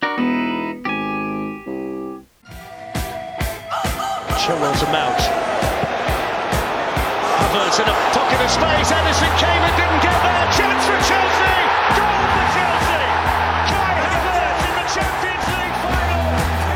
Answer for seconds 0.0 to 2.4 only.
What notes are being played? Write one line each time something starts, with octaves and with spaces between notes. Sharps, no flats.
D4 F#4 A#4
E1 B3 D#4 E4 B4
G#1 G4 G#5
C2